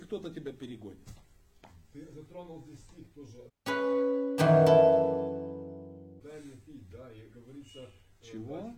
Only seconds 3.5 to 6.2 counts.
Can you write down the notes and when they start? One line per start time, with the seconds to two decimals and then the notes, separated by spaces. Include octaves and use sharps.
3.66 C#4 G#4 B4
4.38 F#2 A#2 D#3 E3 F#3
4.66 E4 A4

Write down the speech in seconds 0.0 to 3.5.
кто-то тебя перегонит. Ты затронул здесь стих тоже,